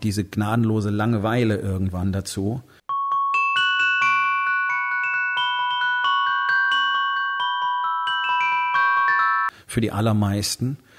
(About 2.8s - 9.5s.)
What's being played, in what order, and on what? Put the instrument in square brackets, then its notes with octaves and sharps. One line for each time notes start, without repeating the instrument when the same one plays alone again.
[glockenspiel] C#6
C#6
C#6 E7
F#6 F#7
F#6 E7
C#6 D7
C#6
F#6
B5 C#7
F#6
E7
F#6
B5 G7
B5
G7
F#6
C#6 F#7
G6
G6
C#6 F#7
C#6
G6
B5 G7
B5
E6
G6 F#7
E7
B5
D7
B5
C#6 G6
C#6
A6
E6